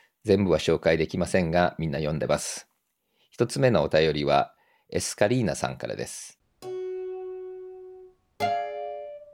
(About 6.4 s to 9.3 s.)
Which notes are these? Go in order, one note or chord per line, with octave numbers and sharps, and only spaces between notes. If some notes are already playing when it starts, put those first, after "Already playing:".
F#4
G#4 D5 F5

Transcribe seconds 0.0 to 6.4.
全部は紹介できませんがみんな読んでます。一つ目のお便りはエスカリーナさんからです。